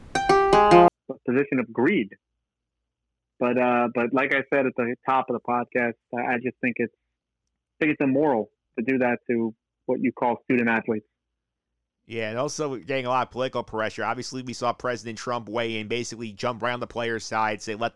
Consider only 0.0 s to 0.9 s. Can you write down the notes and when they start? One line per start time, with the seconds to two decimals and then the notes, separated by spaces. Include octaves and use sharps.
0.15 G5
0.29 G4
0.53 G#3
0.71 F3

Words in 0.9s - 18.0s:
a position of greed. But uh, but like I said at the top of the podcast, I I just think it's I think it's immoral to do that to what you call student athletes. Yeah, and also getting a lot of political pressure. Obviously, we saw President Trump weigh in, basically jump around the players' side, say let